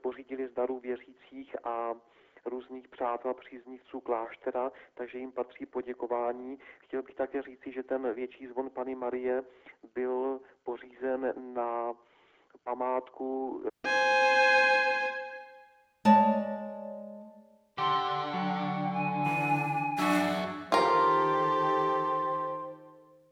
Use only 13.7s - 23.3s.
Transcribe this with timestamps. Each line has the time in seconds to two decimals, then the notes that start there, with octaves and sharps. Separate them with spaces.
13.86 C5 G#5
16.05 G#3 C#5 D5 A5
17.78 D3 G4 C6
18.34 F#3 G5
18.93 G#5
19.26 E3 D4
19.99 F#3 D4 F#4 G#4 E5
20.72 D#3 F4 G4 A4 A#4 C5